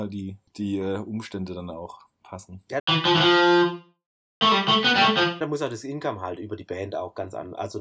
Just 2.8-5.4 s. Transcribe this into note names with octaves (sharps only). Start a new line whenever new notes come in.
E3
F3
E3
F3
A3
G3
A3
B3
G3
A3
F3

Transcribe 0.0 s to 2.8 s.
halt die, die äh, Umstände dann auch passen. Ja,